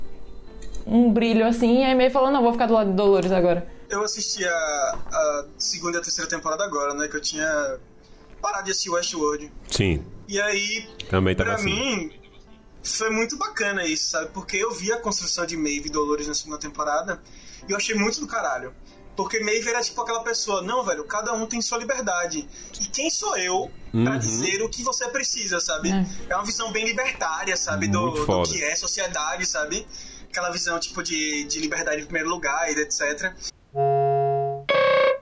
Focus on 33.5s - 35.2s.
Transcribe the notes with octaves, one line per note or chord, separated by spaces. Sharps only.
C#3
C5 C#5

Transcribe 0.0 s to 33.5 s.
um brilho assim, e aí meio falou, não, vou ficar do lado de Dolores agora. Eu assisti a, a segunda e a terceira temporada agora, né? Que eu tinha parado de assistir Westworld. Sim, E aí, também pra assim. mim, foi muito bacana isso, sabe? Porque eu vi a construção de Maeve e Dolores na segunda temporada e eu achei muito do caralho. Porque Maeve era tipo aquela pessoa, não, velho, cada um tem sua liberdade. E quem sou eu pra Uhum. dizer o que você precisa, sabe? É. É, uma visão bem libertária, sabe? Do, do que é sociedade, sabe? Aquela visão, tipo, de, de liberdade em primeiro lugar e etc.